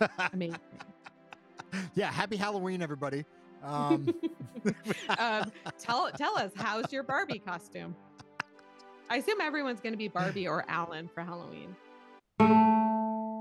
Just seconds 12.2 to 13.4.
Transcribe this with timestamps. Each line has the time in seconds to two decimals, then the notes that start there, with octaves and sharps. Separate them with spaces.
12.40 A3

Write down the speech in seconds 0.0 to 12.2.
Amazing. yeah. Happy Halloween, everybody. Um, um, tell tell us how's your Barbie costume? I assume everyone's going to be Barbie or Alan for Halloween.